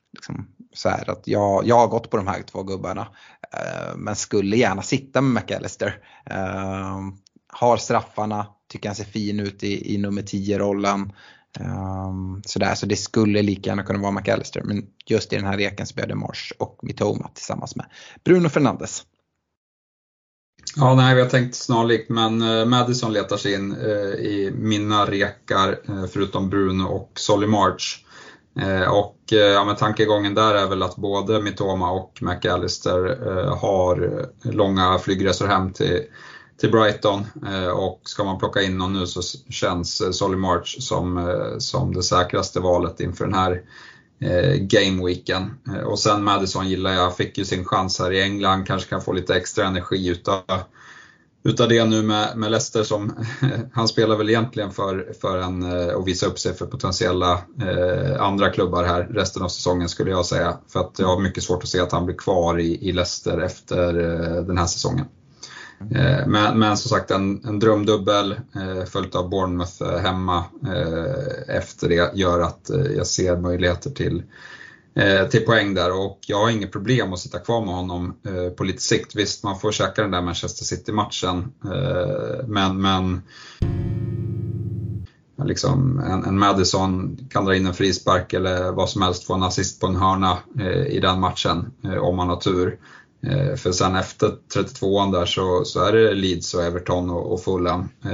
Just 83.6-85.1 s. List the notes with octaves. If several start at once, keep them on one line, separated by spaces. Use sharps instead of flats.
F#2 A2 C#3 F3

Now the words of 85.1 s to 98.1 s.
liksom, en, en, Madison kan dra in en frispark eller vad som helst, få en assist på en hörna eh, i den matchen eh, om man har tur. För sen efter 32an där så, så är det Leeds och Everton och, och Fulham